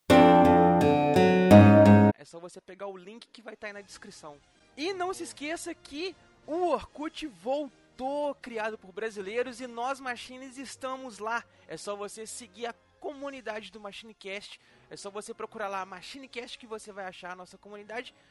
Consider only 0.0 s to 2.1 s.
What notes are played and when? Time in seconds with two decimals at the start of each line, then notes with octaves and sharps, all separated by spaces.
0.10 F2 C4 D4
0.45 F2
0.81 D3
1.16 F#3
1.51 G#2 C#4 D#4
1.85 G#2